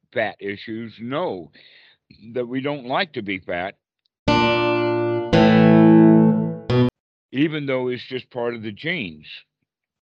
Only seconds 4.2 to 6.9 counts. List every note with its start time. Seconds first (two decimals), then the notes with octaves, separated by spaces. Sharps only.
4.28 A#2 D4
5.33 A2 E3 A3
6.70 B2